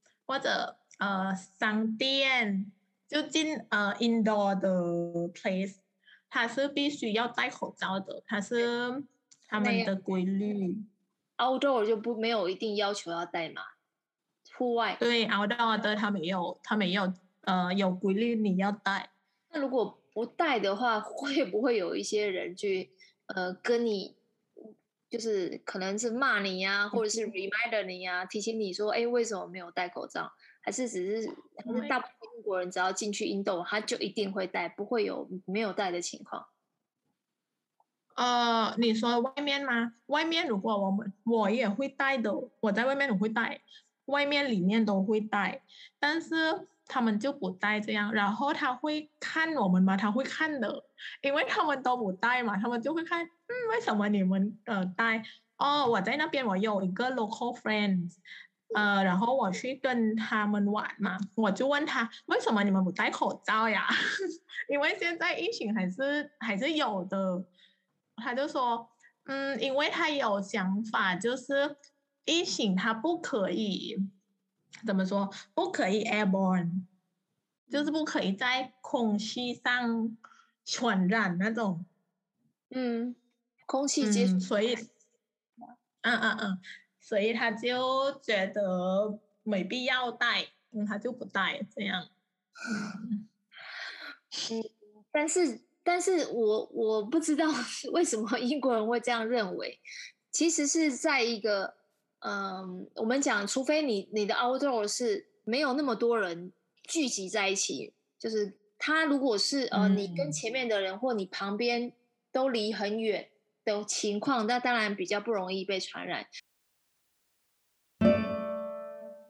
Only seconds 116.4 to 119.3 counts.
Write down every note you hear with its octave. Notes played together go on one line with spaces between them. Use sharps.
A3 D5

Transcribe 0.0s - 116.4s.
或者呃商店，就进呃 indoor 的 place，它是必须要戴口罩的，它是他们的规律。Outdoor 就不没有一定要求要戴嘛，户外对 Outdoor 的他没有，他没有呃有规律你要戴。那如果不戴的话，会不会有一些人去呃跟你？就是可能是骂你呀、啊，或者是 reminder 你呀、啊，提醒你说，哎，为什么没有戴口罩？还是只是，还是大部分英国人只要进去 indoor，他就一定会戴，不会有没有戴的情况。呃，你说外面吗？外面如果我们我也会戴的，我在外面我会戴，外面里面都会戴，但是他们就不戴这样，然后他会看我们吗？他会看的，因为他们都不戴嘛，他们就会看。嗯，为什么你们呃戴？哦，我在那边我有一个 local friends，呃，然后我去跟他们玩嘛，我就问他为什么你们不戴口罩呀？因为现在疫情还是还是有的，他就说，嗯，因为他有想法，就是疫情他不可以 怎么说，不可以 airborne，就是不可以在空气上传染那种，嗯。空气接触、嗯，所以，嗯嗯嗯，所以他就觉得没必要戴，嗯，他就不戴这样。嗯，但是，但是我我不知道为什么英国人会这样认为。其实是在一个，嗯，我们讲，除非你你的 outdoor 是没有那么多人 聚集在一起，就是他如果是呃，你跟前面的人或你旁边都离很远。的情况，那当然比较不容易被传染。